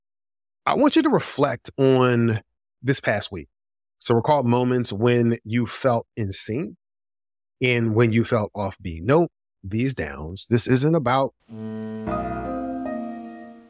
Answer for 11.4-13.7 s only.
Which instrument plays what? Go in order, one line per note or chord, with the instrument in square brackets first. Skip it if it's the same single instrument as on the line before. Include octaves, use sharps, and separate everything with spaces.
[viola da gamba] A2
[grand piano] B1 D#6 [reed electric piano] E4 F5
[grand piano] C4
[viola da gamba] A#3 [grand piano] D#5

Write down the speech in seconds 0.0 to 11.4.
I want you to reflect on this past week. So recall moments when you felt in sync and when you felt offbeat. Note these downs. This isn't about